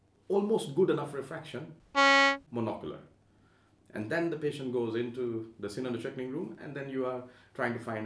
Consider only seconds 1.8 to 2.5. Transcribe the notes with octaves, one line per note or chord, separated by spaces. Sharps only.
C#4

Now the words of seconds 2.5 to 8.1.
monocular. And then the patient goes into the Synonychecking room, and then you are trying to find